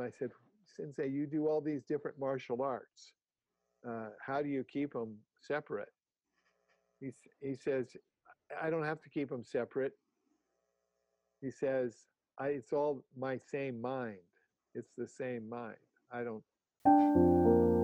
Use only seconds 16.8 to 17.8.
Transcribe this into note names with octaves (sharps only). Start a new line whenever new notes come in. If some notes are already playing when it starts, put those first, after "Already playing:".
D4 G5
F2
A#3